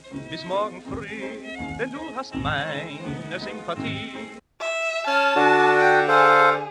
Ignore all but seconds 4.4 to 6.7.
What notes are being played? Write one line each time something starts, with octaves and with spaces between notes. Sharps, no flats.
E5
C#4 A5 F6
D3 D4 F#4
G5
G#4 A4 C5 F5